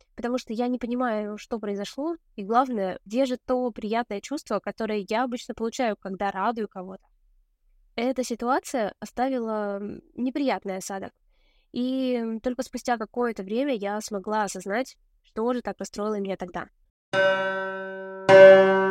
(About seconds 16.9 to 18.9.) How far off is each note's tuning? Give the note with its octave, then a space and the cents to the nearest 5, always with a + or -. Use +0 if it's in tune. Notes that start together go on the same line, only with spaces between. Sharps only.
G3 -45
G3 -40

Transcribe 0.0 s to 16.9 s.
Потому что я не понимаю, что произошло, и главное, где же то приятное чувство, которое я обычно получаю, когда радую кого-то. Эта ситуация оставила неприятный осадок. И только спустя какое-то время я смогла осознать, что же так расстроило меня тогда.